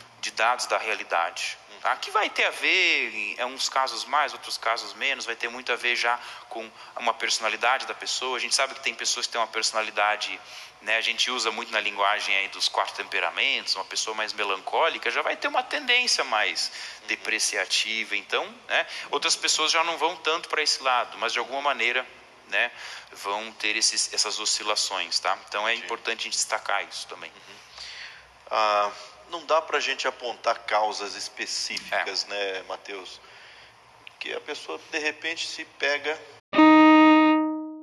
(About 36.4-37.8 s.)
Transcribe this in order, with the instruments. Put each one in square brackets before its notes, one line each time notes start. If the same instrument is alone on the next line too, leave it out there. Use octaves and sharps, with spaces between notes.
[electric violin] D#4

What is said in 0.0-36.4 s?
de dados da realidade. Tá? Que vai ter a ver, em uns casos mais, outros casos menos, vai ter muito a ver já com uma personalidade da pessoa. A gente sabe que tem pessoas que têm uma personalidade, né, a gente usa muito na linguagem aí dos quatro temperamentos, uma pessoa mais melancólica já vai ter uma tendência mais depreciativa. Então, né, outras pessoas já não vão tanto para esse lado, mas de alguma maneira né, vão ter esses, essas oscilações, tá? Então é importante a gente destacar isso também. Ah, não dá para a gente apontar causas específicas, né, Mateus? Que a pessoa de repente se pega